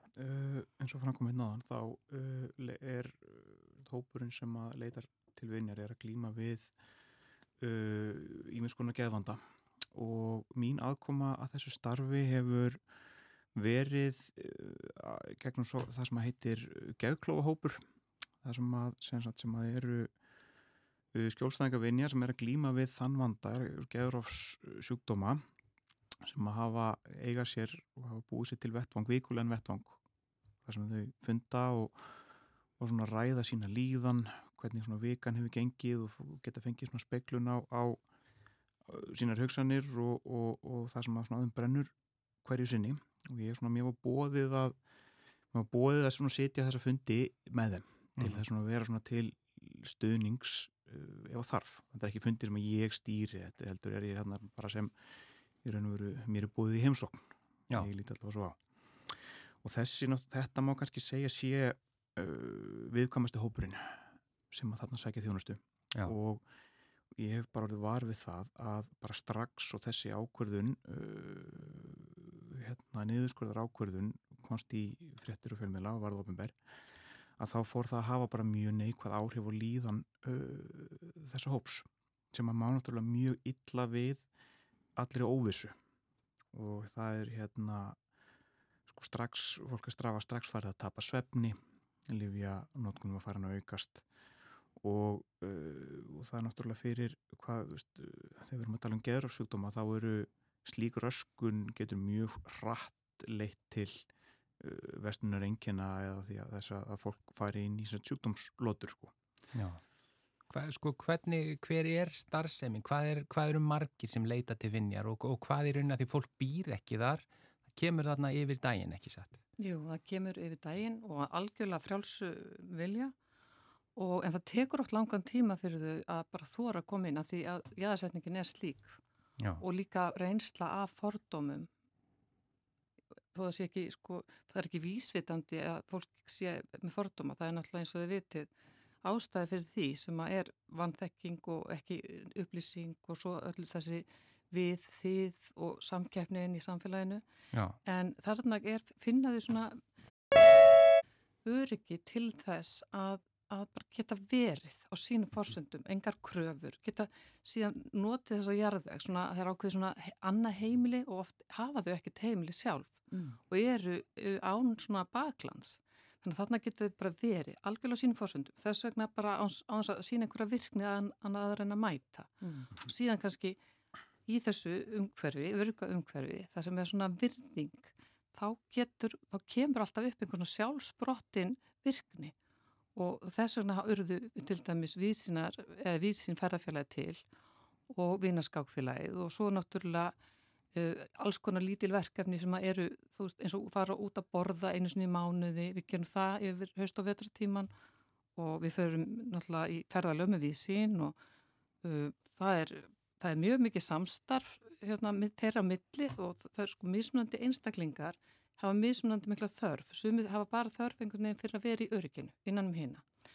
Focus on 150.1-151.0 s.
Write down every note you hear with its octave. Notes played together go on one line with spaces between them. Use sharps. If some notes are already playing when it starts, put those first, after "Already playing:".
C#5 E5